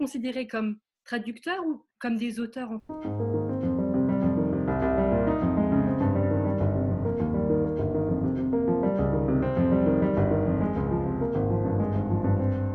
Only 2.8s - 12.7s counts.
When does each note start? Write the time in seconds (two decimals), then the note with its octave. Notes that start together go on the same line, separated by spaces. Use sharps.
2.89 D#4
3.05 G#2
3.20 A#3
3.34 D#3
3.49 C4
3.63 F2
3.78 G3
3.94 C3
4.09 G3
4.22 F2
4.37 D#3
4.53 C3
4.68 C2
4.82 C2
4.98 G3
5.11 A#2
5.27 D#4
5.42 F2
5.57 G#3
5.72 C#3
5.86 C4
6.01 G2
6.15 G3
6.31 D#3
6.45 G3
6.60 G1
6.75 C3
6.90 F2
7.05 A#3
7.20 D#2
7.34 G3
7.50 D#3
7.65 A#3
7.79 G1
7.94 D#3
8.09 F2
8.24 C3
8.38 C3
8.53 A#3
8.68 F3
8.83 G3
8.99 C#2
9.13 D#3
9.28 C3
9.42 C4
9.57 F2
9.72 G3
9.86 D#3
10.02 G3
10.17 G1
10.31 D#3
10.46 F2
10.61 G#3
10.76 C#2
10.91 F3
11.06 C3
11.21 A#3
11.35 G#1
11.50 F3
11.65 G2
11.80 G#3
11.95 G#1
12.10 F3
12.24 G2
12.39 C4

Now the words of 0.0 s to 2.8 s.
considéré comme traducteur ou comme des auteurs en